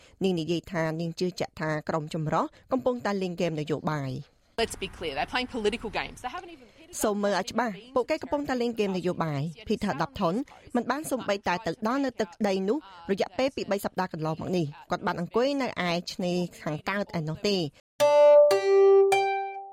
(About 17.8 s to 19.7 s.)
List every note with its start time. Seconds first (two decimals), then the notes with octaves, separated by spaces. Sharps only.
18.00 D4
18.51 G4
19.12 G5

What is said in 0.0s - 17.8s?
នាងនិយាយថានាងជឿជាក់ថាក្រុមចម្រុះកំពុងតែលេងហ្គេមនយោបាយ Let's be clear, they're playing political games. They haven't even សូមមើលឲ្យច្បាស់ពួកគេកំពុងតែលេងហ្គេមនយោបាយ Peter Dutton មិនបានសំបីតែទៅដល់នៅទឹកដីនោះ រយៈពេលពី3សប្តាហ៍កន្លងមកនេះគាត់បានអង្គុយនៅឯឆ្នេរខាងកើតឯនោះទេ